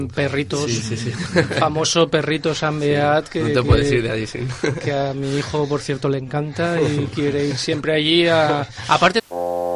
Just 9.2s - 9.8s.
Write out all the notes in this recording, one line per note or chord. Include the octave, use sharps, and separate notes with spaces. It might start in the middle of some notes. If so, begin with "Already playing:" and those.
F2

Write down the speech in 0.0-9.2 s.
perritos, famoso perrito San Beat, que, que, a mi hijo, por cierto, le encanta y quiere ir siempre allí, aparte